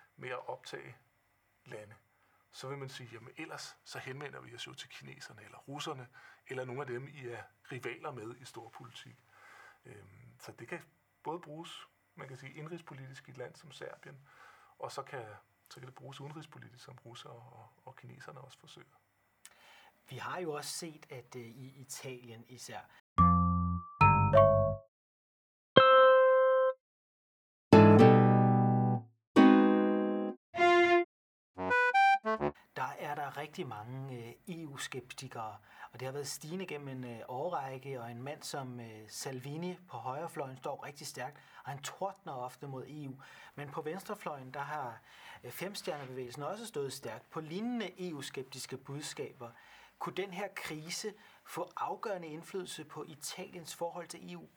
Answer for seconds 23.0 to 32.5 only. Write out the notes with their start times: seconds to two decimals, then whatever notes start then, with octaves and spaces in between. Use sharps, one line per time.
23.18 F2 F3 D6
24.01 G#1 G2 D3 A#5 E6 D#7
24.33 C#5 E5 C#6
25.77 C5 E6
27.73 G#2 E3 D4 E4 A4 G#5
27.99 B2 G3 B3 D#4 G4 A4
29.36 G#3 B3 C4 D#4 F#4 B4
30.56 F4
31.57 F#2
31.70 B4
31.94 G5
32.25 A3
32.39 D2